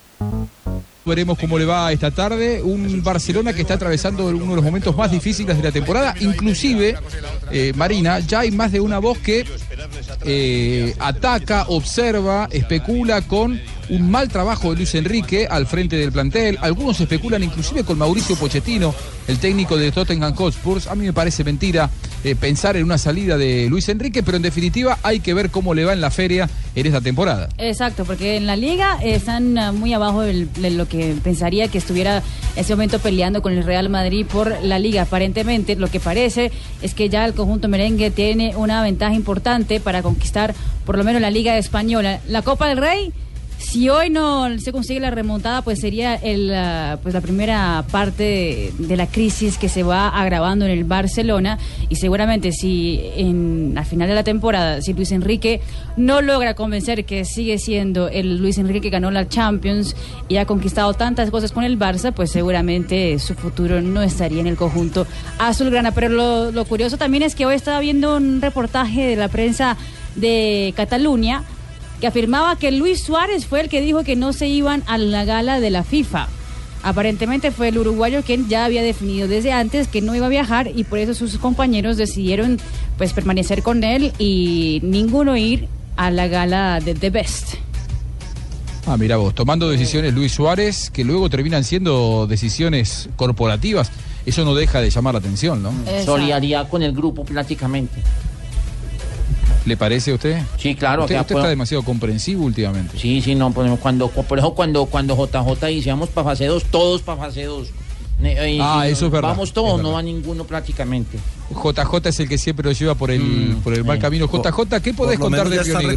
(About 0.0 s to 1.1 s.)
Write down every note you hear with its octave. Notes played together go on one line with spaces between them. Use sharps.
G#2
A1 A2
F#1 F#2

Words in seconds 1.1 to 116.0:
Veremos cómo le va esta tarde. Un Barcelona que está atravesando uno de los momentos más difíciles de la temporada. Inclusive, eh, Marina, ya hay más de una voz que eh, ataca, observa, especula con un mal trabajo de Luis Enrique al frente del plantel. Algunos especulan inclusive con Mauricio Pochettino, el técnico de Tottenham Hotspur. A mí me parece mentira eh, pensar en una salida de Luis Enrique, pero en definitiva hay que ver cómo le va en la feria en esta temporada. Exacto, porque en la liga están ah, muy abajo de lo que pensaría que estuviera ese momento peleando con el Real Madrid por la liga. Aparentemente, lo que parece es que ya el conjunto merengue tiene una ventaja importante para conquistar por lo menos la liga española. La Copa del Rey. Si hoy no se consigue la remontada, pues sería el, ah, pues la primera parte de, la crisis que se va agravando en el Barcelona y seguramente si en al final de la temporada, si Luis Enrique no logra convencer que sigue siendo el Luis Enrique que ganó la Champions y ha conquistado tantas cosas con el Barça, pues seguramente su futuro no estaría en el conjunto azulgrana. Pero lo, lo curioso también es que hoy estaba viendo un reportaje de la prensa de Cataluña que afirmaba que Luis Suárez fue el que dijo que no se iban a la gala de la FIFA. Aparentemente fue el uruguayo quien ya había definido desde antes que no iba a viajar y por eso sus compañeros decidieron pues permanecer con él y ninguno ir a la gala de The Best. Ah, mira vos, tomando decisiones Luis Suárez que luego terminan siendo decisiones corporativas. Eso no deja de llamar la atención, ¿no? Solidaridad con el grupo prácticamente. ¿Le parece a usted? Sí, claro. Usted, que usted está demasiado comprensivo últimamente. Sí, sí, no, pues, cuando, por eso cuando, cuando JJ dice vamos para fase 2, todos para fase 2. Ne- y- Ah, eso es verdad, Vamos todos, verdad. no va ninguno prácticamente. JJ es el que siempre lo lleva por el, por el mal sí. camino. JJ, ¿qué podés Por lo contar menos de ya Río está Negro?